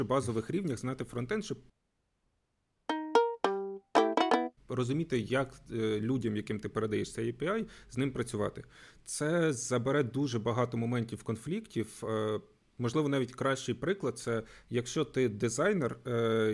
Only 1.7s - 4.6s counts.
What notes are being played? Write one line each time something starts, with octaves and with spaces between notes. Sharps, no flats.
D#4
A#4
G3
A3 E4 G4
E4 F#4
B3 E4